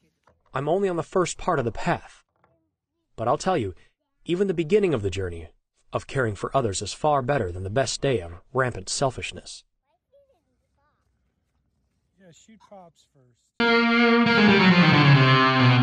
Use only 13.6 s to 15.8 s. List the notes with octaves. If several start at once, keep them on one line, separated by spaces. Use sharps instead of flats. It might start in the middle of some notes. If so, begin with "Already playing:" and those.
Already playing: A#3
A#3
G#3
G3
F#3
F3
D#3
D3
C#3
C3
B2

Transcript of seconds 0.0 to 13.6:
I'm only on the first part of the path. But I'll tell you, even the beginning of the journey of caring for others is far better than the best day of rampant selfishness. Yeah, shoot pops first.